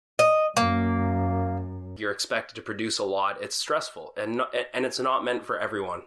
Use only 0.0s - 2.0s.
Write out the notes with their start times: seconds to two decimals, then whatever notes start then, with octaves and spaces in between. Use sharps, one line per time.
0.19 D#5
0.57 F#2 A#3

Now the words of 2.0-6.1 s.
You're expected to produce a lot. It's stressful, and not, and it's not meant for everyone.